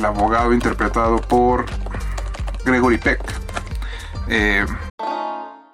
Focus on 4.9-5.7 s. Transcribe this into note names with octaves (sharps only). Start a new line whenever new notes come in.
A3 C#4 D#4 F4